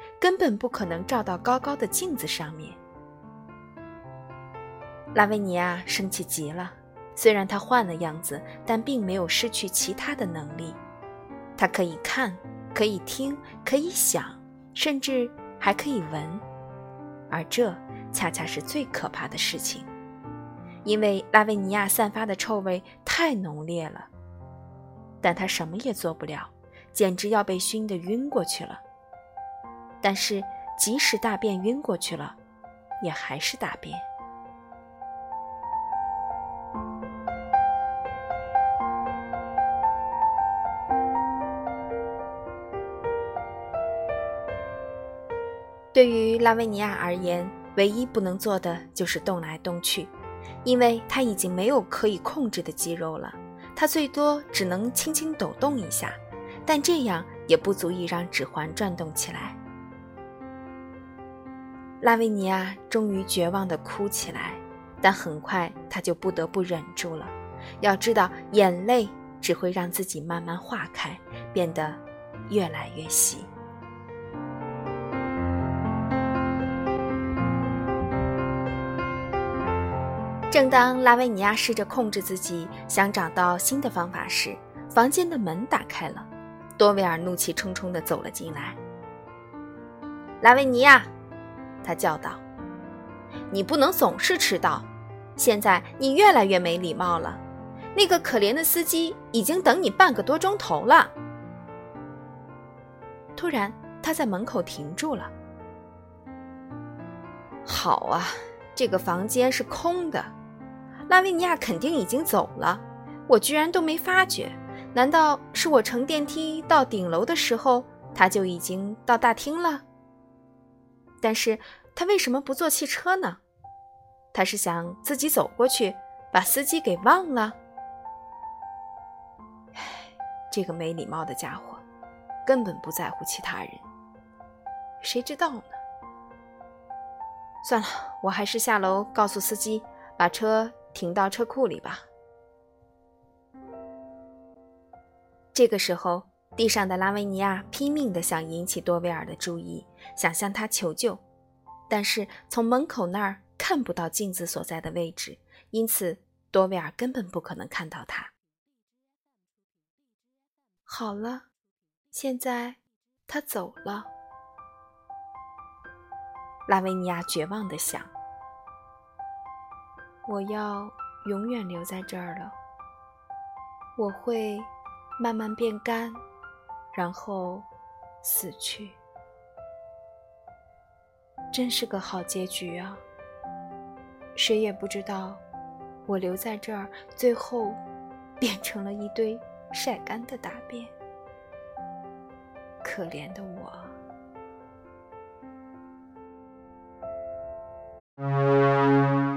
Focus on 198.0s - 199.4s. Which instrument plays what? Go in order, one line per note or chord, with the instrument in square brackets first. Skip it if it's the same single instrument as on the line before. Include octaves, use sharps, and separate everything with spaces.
[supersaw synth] C#3